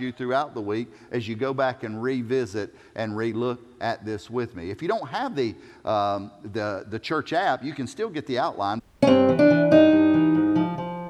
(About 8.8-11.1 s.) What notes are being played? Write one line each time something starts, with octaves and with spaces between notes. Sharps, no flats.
C#4
G2 C4
E3
D4
E3
G2 D#4
G2
E3
G#2
F3
F3